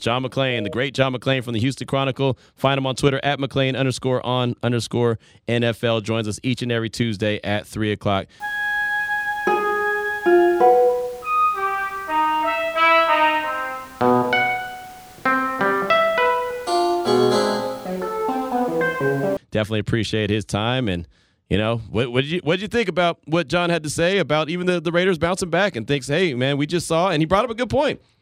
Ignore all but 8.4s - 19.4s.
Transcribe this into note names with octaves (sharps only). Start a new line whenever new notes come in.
G#5
G#4
F4
B4 F#5
D#6
G4
D#4
E5
E4
D#4
C4
B2
F#5
C4
G3
E5
B4
D4 F4
B2 G#3 C#6
G#3 C4 D4 E4
F#3
A4
C4
B3
E3
C5
C#3
G3